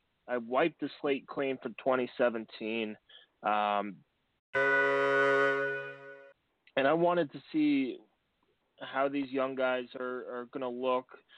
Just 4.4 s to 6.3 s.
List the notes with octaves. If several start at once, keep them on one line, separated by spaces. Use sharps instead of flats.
C#3 B4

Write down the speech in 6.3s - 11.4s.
and I wanted to see how these young guys are, are going to look.